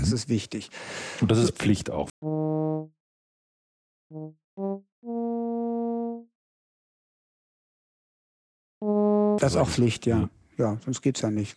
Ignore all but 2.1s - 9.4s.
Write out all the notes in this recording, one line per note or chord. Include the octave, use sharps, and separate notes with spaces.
D#3
D#3
G3
A#3
G#3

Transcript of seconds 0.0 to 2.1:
Das ist wichtig. Und das ist Pflicht auch.